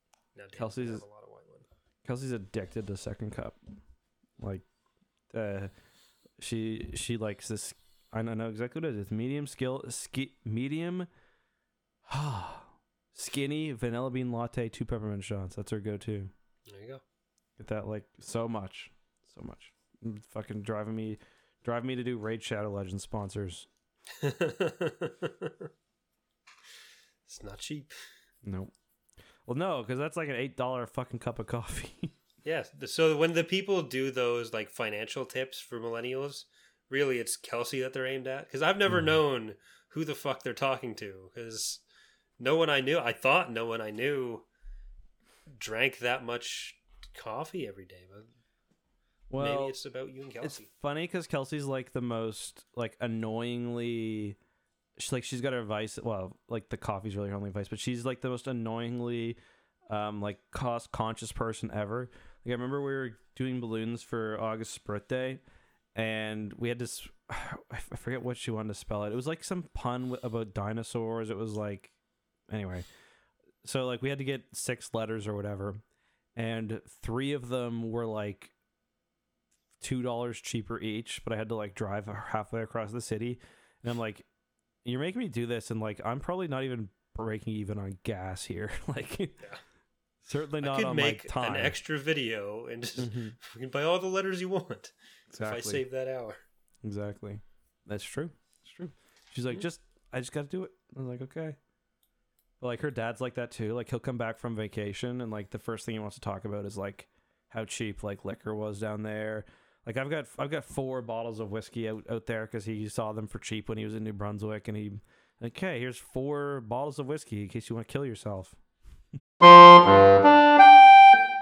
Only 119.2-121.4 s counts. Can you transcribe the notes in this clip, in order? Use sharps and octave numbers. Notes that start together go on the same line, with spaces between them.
F3 C6
G2
D4
G5